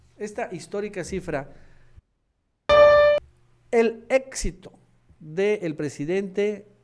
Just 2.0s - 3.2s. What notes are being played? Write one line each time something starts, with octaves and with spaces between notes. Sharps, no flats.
D5